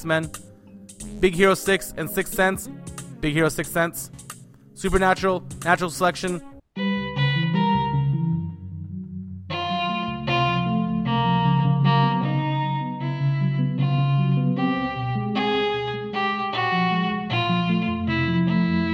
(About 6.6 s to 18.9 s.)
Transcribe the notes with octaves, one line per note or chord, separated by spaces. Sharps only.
G3 B4
C#2
C#3 B4
E3
G3 A#4
C#2
C#3
E3
F#2
F#2
D#3
F#3
F#2
F#2
D#3 F4
F#3
A3
C#2
C3 F4
F3
A3
C#2
C3 A#3
F3
C#3
C#3
F#3 A#3
B3
C#3 D#4
C#3
F#3
B3
C#3 E4
C#3
F#3
B3
C#3 F4
C#3
F#3
B3
C4 G4
C#2
B2
G#3
C4 G#4
C#2
B2
G#3
G#3 G4
C2
A#2 F#4
F3
G#3
C2
A#2 F4
F3
A3
F2
C3 E4
F3
A3 E4
F2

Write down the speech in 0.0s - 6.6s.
Men, Big Hero 6 and Sixth Sense, Big Hero Sixth Sense, Supernatural, Natural Selection,